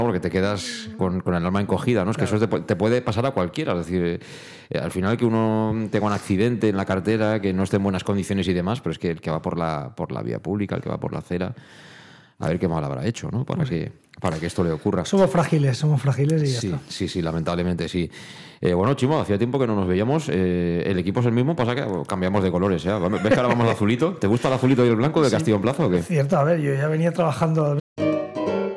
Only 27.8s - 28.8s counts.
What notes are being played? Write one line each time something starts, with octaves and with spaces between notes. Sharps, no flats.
D#3 D#4 D5
F#4
D2 D#4 B4 C5
G3 F#4 A4 A#4 C#5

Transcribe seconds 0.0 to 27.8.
Porque te quedas con, con el alma encogida, ¿no? Es que eso te, puede pasar a cualquiera. Es decir, eh, al final que uno tenga un accidente en la cartera, que no esté en buenas condiciones y demás, pero es que el que va por la, por la vía pública, el que va por la acera, a ver qué mal habrá hecho, ¿no? Para que para que esto le ocurra. Somos frágiles, somos frágiles y ya sí, está. Sí, sí, lamentablemente sí. Eh, bueno, Chimo, hacía tiempo que no nos veíamos. Eh, el equipo es el mismo, pasa que cambiamos de colores. ¿ya? ¿Ves que ahora vamos al azulito? ¿Te gusta el azulito y el blanco de Castillo en Plaza o qué? Cierto, a ver, yo ya venía trabajando.